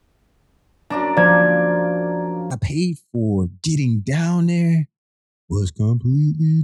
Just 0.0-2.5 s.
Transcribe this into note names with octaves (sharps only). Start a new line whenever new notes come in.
F#2 D4 D5 A#5
F3 A#3 D5 G#6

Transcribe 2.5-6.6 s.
I paid for getting down there was completely